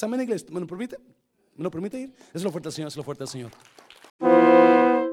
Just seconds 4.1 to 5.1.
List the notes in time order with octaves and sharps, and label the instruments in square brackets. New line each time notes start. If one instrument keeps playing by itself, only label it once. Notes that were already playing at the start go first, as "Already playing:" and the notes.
[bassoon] F3 [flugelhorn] B3 [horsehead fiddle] E4 C5